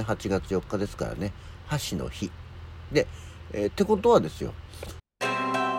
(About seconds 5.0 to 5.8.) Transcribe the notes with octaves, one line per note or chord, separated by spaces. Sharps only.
B2 G3 C4 C5 E5
E5 G5